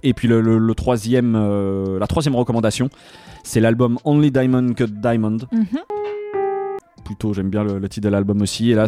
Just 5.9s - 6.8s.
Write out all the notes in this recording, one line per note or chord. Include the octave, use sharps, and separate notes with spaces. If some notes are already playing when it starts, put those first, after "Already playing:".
Already playing: G#4
G4